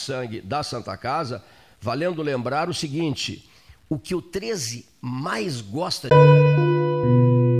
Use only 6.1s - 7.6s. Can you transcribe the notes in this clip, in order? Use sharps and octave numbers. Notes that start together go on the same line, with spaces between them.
D3 B4
F4
B2